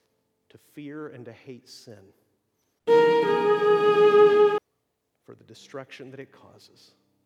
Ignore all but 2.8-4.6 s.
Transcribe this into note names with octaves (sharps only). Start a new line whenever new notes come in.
A#4
G#4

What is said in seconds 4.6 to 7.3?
for the destruction that it causes,